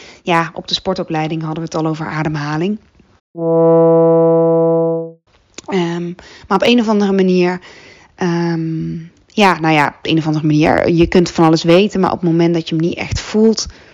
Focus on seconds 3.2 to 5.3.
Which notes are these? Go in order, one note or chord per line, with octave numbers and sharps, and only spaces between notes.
E3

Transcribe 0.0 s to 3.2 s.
ja, op de sportopleiding hadden we het al over ademhaling.